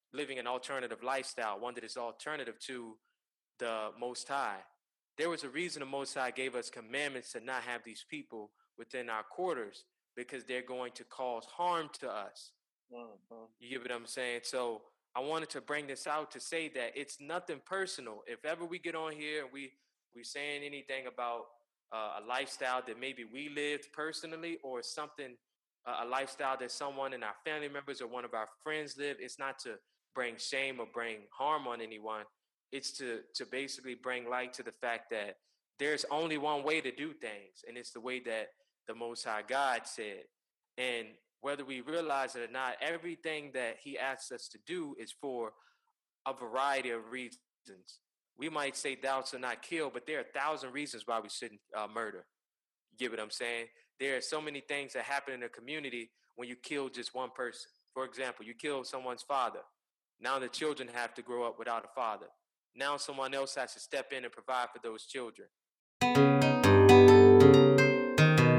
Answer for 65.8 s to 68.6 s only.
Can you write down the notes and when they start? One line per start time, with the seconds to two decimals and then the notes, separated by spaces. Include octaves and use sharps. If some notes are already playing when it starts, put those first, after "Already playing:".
66.01 B3
66.15 C#3
66.42 D#4
66.63 G2
66.89 B3
67.08 A4
67.40 C#3
67.54 A#5
67.78 C5
68.18 D#3
68.38 B2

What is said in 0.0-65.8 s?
living an alternative lifestyle, one that is alternative to the Most High. There was a reason the Most High gave us commandments to not have these people within our quarters because they're going to cause harm to us. Mm-hmm. You get what I'm saying? So I wanted to bring this out to say that it's nothing personal. If ever we get on here and we we saying anything about uh, a lifestyle that maybe we lived personally or something uh, a lifestyle that someone in our family members or one of our friends live, it's not to bring shame or bring harm on anyone it's to to basically bring light to the fact that there's only one way to do things, and it's the way that the Most High God said. And whether we realize it or not, everything that He asks us to do is for a variety of reasons. We might say thou shalt not kill, but there are a thousand reasons why we shouldn't uh, murder. You get what I'm saying? There are so many things that happen in a community when you kill just one person. For example, you kill someone's father. Now the children have to grow up without a father. Now someone else has to step in and provide for those children.